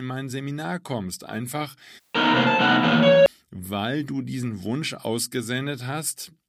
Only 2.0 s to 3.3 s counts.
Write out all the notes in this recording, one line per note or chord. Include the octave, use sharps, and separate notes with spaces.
B3 D#4 A#4
C3 A3 A#3 C5
A5
A2 C3 B3 D#4 F#5
D#3 E3 A#3 G#4 B4
C#5